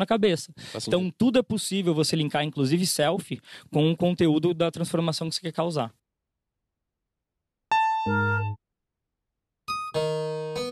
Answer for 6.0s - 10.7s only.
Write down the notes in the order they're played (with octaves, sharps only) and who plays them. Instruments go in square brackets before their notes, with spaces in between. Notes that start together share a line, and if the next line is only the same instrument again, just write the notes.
[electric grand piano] A5
[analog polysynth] G#2 [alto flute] A#4
[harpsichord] D#6
D#3
B3